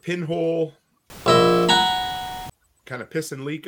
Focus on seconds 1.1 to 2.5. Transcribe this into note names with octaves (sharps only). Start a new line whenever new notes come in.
A#1 E4 D#5
F#5 G#5 A#5 B5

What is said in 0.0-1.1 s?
pinhole,